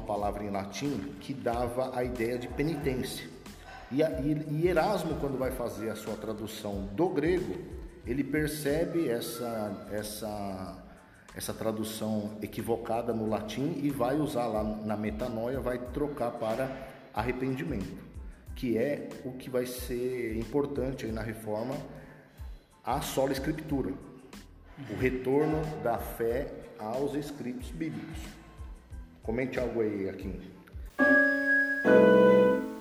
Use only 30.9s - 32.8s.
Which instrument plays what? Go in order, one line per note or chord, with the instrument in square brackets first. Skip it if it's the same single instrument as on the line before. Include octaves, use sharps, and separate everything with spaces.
[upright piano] C#4 D5 [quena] G#6
[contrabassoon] C2 [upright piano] A3 D#4 F#6 [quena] B4